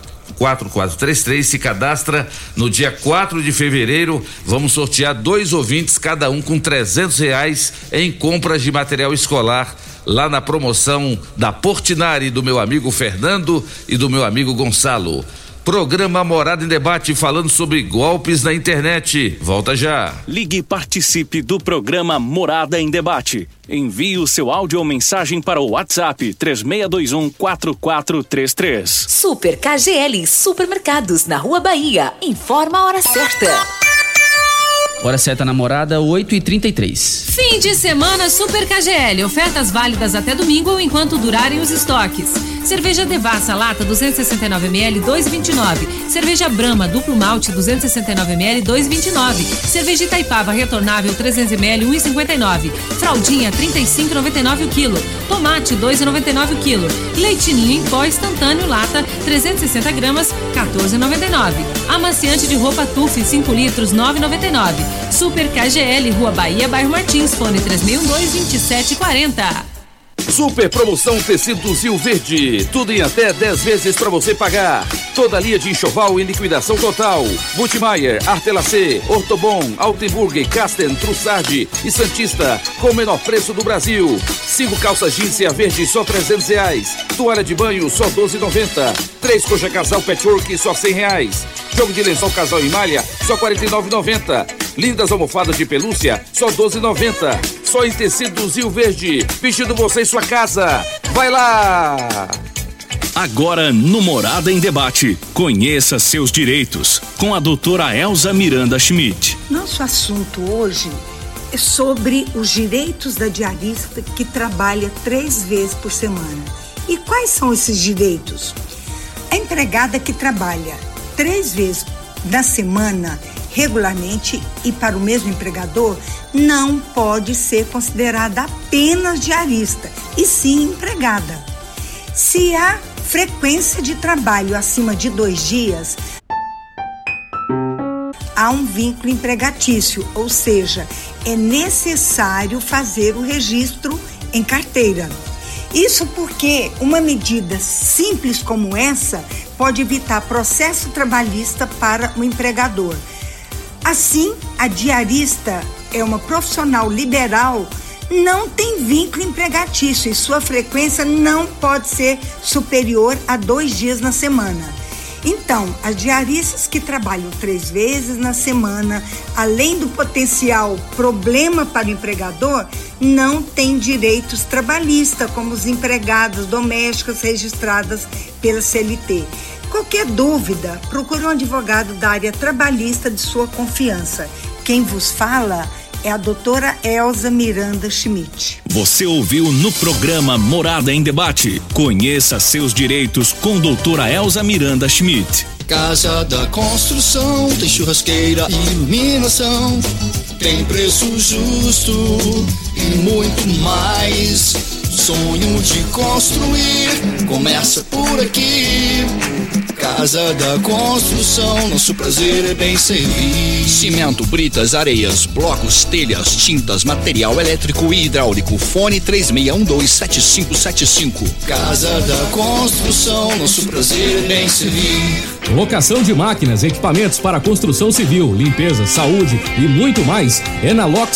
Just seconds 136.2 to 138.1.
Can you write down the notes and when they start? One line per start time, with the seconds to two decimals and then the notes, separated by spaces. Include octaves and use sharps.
136.30 A5
136.78 G5
137.07 D#7
137.33 E6
137.49 C3
137.79 C#4